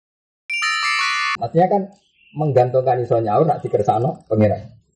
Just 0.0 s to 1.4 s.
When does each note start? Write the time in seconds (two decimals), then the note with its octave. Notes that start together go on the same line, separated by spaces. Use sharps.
0.50 D7 F7
0.62 D#6 E6 A6 A#6 D7
0.83 D6 A6 C7 C#7
0.99 C#6 F#6 B6